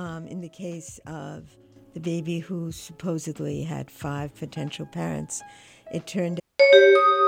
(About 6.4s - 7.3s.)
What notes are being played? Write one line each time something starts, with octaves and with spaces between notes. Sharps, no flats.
C#5
G4
D#6